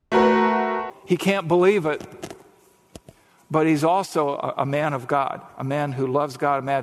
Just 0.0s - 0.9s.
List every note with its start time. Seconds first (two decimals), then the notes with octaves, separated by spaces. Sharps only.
0.12 A3 F#4 A#4 B4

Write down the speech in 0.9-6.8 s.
He can't believe it. But he's also a, a, man of God, a man who loves God, a man